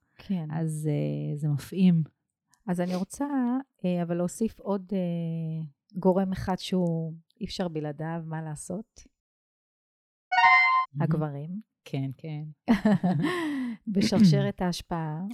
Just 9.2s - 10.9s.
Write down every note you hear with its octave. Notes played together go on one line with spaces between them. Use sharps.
F#5
A#5
C6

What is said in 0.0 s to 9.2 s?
כן. אז אה, זה מפעים. אז אני רוצה אבל להוסיף עוד גורם אחד שהוא אי אפשר בלעדיו, מה לעשות?